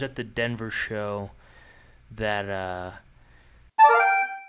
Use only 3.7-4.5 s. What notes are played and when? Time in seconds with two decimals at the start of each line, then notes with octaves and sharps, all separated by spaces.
3.79 A5
3.84 D5
3.89 A#4
3.94 F5
3.99 G5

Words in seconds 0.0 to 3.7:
at the Denver show. That uh,